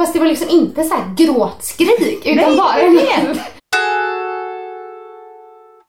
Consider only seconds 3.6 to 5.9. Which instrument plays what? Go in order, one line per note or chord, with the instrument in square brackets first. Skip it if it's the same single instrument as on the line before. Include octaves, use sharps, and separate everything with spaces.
[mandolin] F#4 G#4 A4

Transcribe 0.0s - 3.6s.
Fast det var liksom inte så här gråtskrik utan Nej, bara en helt...